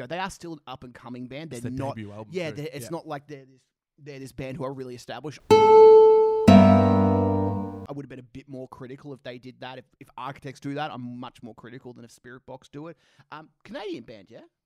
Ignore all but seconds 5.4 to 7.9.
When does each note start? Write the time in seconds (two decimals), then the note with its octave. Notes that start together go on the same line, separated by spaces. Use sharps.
5.51 A4
6.48 G2 A#3 B3 A#4 E5